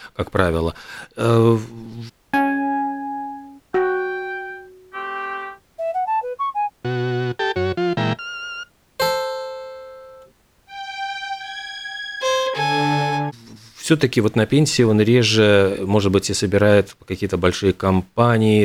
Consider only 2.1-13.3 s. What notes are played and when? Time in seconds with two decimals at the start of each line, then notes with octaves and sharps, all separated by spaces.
2.33 C#4 G#5
3.74 F#4 G5
4.94 A3 C4 G4
5.78 E5
5.94 F#5
6.06 A5
6.22 B4
6.39 C#6
6.54 G#5
6.85 B2 F#4
7.39 G4 A4 G5 A5
7.56 F#2 F#4 C#5
7.77 F3 F4
7.97 A#2 E3 G#3 E5 G5 A#5
8.19 F6
9.00 A4 C5
10.66 G5
11.38 G#6
12.22 C5
12.55 D3 A4 G#5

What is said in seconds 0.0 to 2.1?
как правило э,